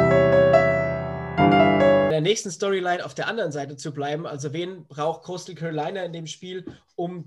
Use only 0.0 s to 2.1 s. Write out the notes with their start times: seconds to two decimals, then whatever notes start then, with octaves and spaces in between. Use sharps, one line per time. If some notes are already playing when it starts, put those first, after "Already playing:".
Already playing: E2 C3 G3 E5
0.11 C#5
0.32 C#5
0.53 E5
1.38 G1 G2 E3 G3 F5
1.52 F5
1.59 E5
1.80 C#5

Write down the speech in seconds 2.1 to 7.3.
der nächsten Storyline auf der anderen Seite zu bleiben, also wen braucht Coastal Carolina in dem Spiel, um